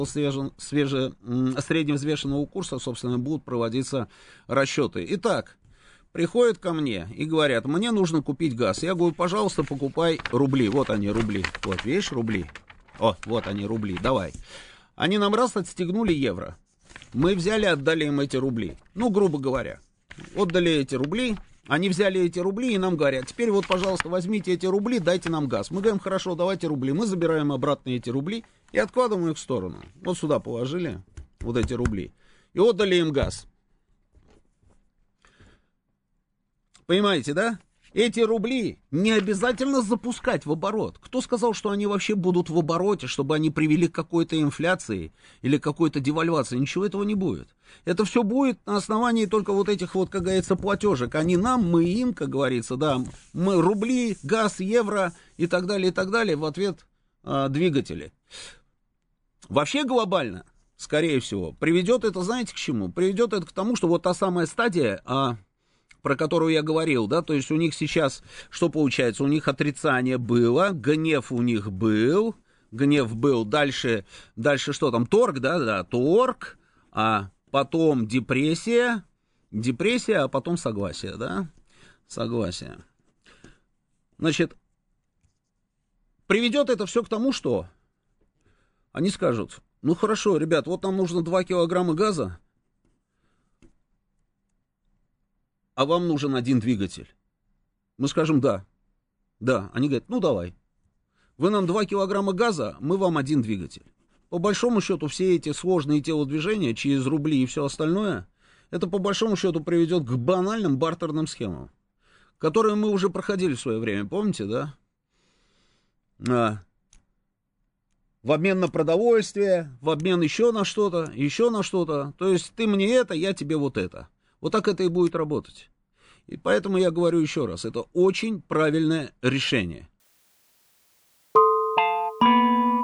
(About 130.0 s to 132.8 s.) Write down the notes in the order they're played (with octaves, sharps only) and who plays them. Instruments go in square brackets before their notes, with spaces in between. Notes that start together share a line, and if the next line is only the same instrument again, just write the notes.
[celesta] A4 C6 D#6
[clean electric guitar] F5 A5
[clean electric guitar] A#3 B3 [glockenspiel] B5